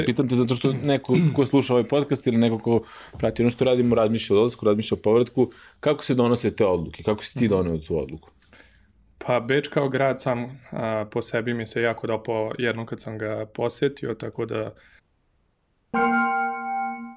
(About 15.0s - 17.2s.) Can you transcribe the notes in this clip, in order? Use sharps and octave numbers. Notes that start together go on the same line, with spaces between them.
A#3 G5 C6 F6 C#7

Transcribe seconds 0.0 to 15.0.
Be- Pitam te zato što neko ko sluša ovaj podcast ili neko ko prati ono što radimo, razmišlja o odlasku, razmišlja o povratku, kako se donose te odluke? Kako si ti doneo tu odluku? Pa Beč kao grad sam a, po sebi mi se jako dopao jednom kad sam ga posjetio, tako da